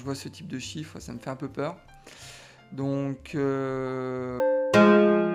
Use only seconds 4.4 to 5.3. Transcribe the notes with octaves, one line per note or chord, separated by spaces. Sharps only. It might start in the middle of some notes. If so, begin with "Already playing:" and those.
Already playing: D4 C5
F3 G#3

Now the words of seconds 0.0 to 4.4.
vois ce type de chiffres, ça me fait un peu peur. Donc, euh,